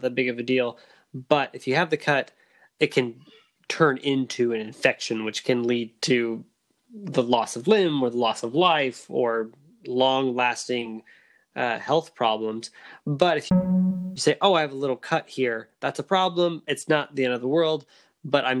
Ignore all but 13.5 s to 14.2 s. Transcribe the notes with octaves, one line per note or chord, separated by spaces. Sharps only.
F#3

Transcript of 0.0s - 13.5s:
that big of a deal, but if you have the cut, it can turn into an infection, which can lead to the loss of limb or the loss of life or long lasting uh, health problems. But if